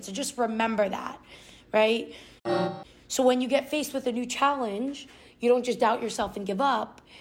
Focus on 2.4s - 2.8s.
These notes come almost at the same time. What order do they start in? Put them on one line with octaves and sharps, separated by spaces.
A#2 D#3 F#3 F3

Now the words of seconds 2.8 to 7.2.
So when you get faced with a new challenge, you don't just doubt yourself and give up.